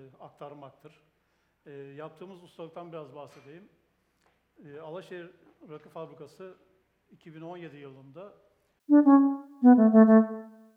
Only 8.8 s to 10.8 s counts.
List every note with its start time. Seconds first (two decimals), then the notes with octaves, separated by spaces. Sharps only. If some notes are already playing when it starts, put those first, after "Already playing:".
8.89 D4
9.05 C#4
9.62 B3
9.77 A3
9.92 A3
10.07 A3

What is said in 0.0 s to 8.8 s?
aktarmaktır. Yaptığımız ustalıktan biraz bahsedeyim. Alaşehir Rakı Fabrikası 2017 yılında